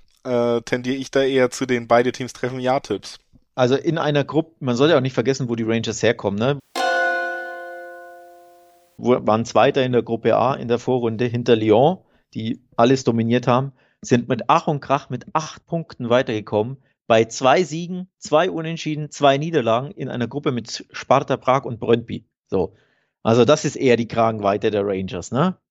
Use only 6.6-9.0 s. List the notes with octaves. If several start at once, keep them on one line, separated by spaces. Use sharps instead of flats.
F4 C5 F#5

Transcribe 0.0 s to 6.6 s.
äh, tendiere ich da eher zu den beide Teams treffen Ja-Tipps. Also in einer Gruppe, man sollte auch nicht vergessen, wo die Rangers herkommen, ne?